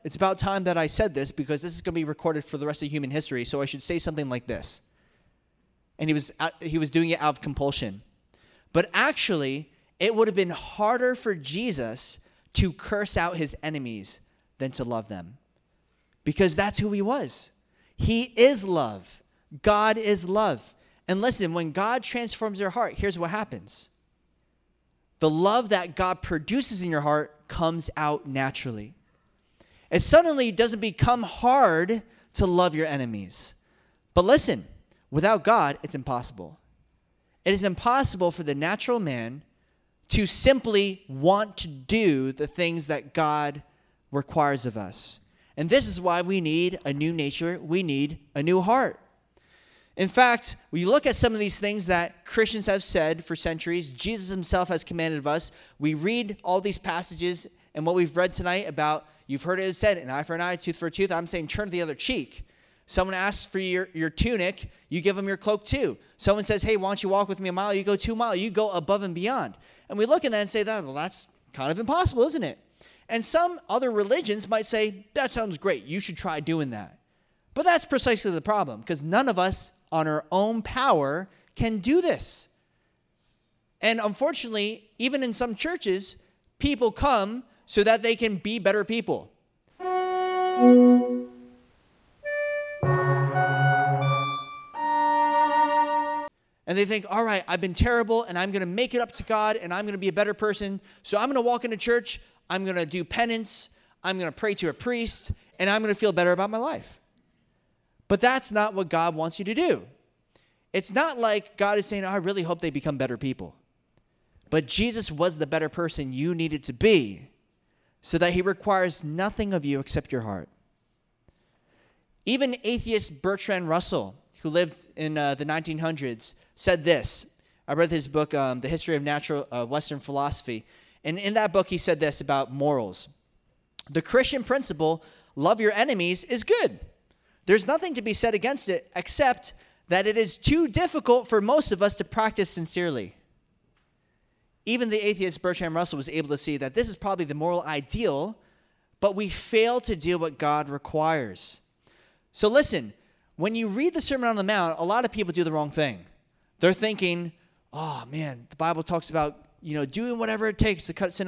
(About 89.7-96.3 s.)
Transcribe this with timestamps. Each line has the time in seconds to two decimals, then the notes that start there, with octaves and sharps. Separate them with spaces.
89.82 F#4
90.59 B3
92.25 D5
92.83 C#3 F#4
93.35 F#5
94.01 D6
94.77 D4 A#5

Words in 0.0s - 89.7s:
It's about time that I said this because this is going to be recorded for the rest of human history, so I should say something like this. And he was, he was doing it out of compulsion. But actually, it would have been harder for Jesus to curse out his enemies than to love them because that's who he was. He is love. God is love. And listen, when God transforms your heart, here's what happens the love that God produces in your heart comes out naturally. It suddenly doesn't become hard to love your enemies. But listen, without God, it's impossible. It is impossible for the natural man to simply want to do the things that God requires of us. And this is why we need a new nature, we need a new heart. In fact, you look at some of these things that Christians have said for centuries, Jesus himself has commanded of us. We read all these passages and what we've read tonight about, you've heard it said, an eye for an eye, tooth for a tooth. I'm saying turn to the other cheek. Someone asks for your, your tunic, you give them your cloak too. Someone says, hey, why don't you walk with me a mile? You go two miles. You go above and beyond. And we look at that and say, well, that's kind of impossible, isn't it? And some other religions might say, that sounds great. You should try doing that. But that's precisely the problem because none of us on our own power can do this. And unfortunately, even in some churches, people come so that they can be better people.